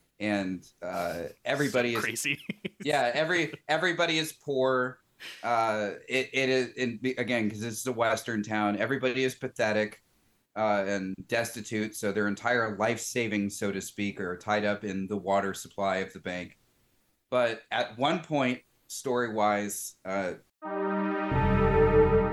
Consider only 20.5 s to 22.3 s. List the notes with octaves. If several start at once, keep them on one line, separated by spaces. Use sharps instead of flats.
G3 D#4
E1 F#2 C3 A4